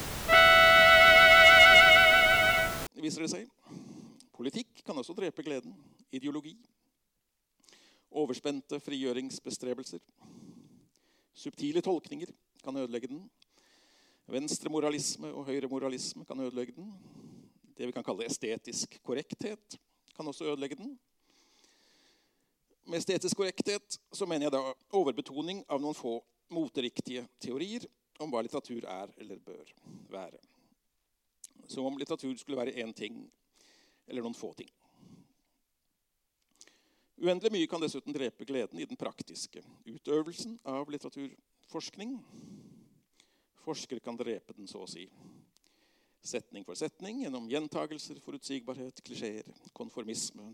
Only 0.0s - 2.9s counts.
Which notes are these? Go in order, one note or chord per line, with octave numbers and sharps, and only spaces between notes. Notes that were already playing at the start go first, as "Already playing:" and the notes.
E5 F#5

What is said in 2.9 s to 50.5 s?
viser det seg. Politikk kan også drepe gleden. Ideologi. Overspente frigjøringsbestrebelser. Subtile tolkninger kan ødelegge den. Venstremoralisme og høyremoralisme kan ødelegge den. Det vi kan kalle estetisk korrekthet, kan også ødelegge den. Med estetisk korrekthet så mener jeg da overbetoning av noen få moteriktige teorier om hva litteratur er eller bør være. Som om litteratur skulle være én ting eller noen få ting. Uendelig mye kan dessuten drepe gleden i den praktiske utøvelsen av litteraturforskning. Forskere kan drepe den, så å si, setning for setning gjennom gjentagelser, forutsigbarhet, klisjeer, konformisme,